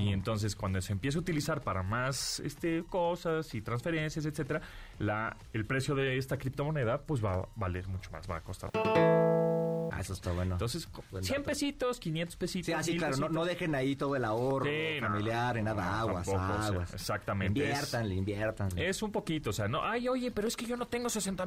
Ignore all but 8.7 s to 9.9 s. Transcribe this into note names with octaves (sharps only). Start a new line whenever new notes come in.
A3
A3
E3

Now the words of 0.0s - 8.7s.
Y entonces cuando se empiece a utilizar para más este cosas y transferencias, etcétera, la, el precio de esta criptomoneda pues va a valer mucho más, va a costar